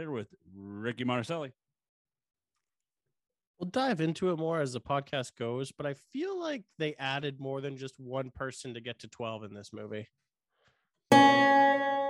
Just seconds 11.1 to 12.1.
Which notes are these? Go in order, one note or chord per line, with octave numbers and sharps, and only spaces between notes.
C#4